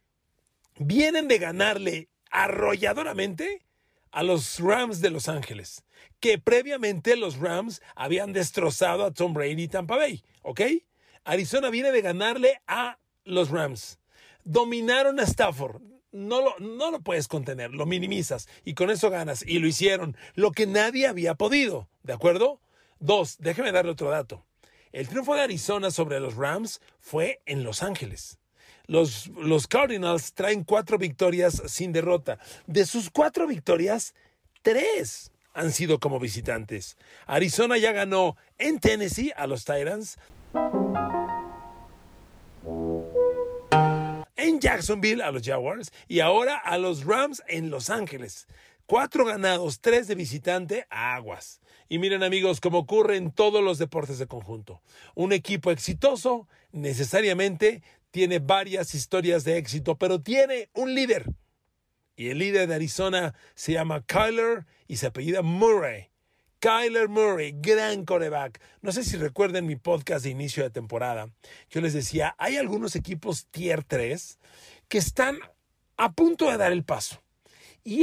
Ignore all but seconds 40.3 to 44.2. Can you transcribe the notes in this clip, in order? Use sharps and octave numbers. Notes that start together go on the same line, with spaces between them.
B3 D#4 D#5 E5 G5 B5
F#3 G3 C4 G#4
F#2 F5 G#5 D#6
F4 A#5
A#5
E2
B4
D#3